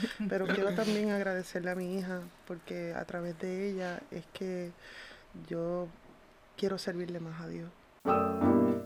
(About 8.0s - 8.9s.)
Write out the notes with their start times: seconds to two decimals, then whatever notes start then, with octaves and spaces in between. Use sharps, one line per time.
8.05 F#2 A3 D5 G5 D#6 E6
8.41 G2 B2 A#3 E4 G4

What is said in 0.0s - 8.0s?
pero quiero también agradecerle a mi hija porque a través de ella es que yo quiero servirle más a Dios.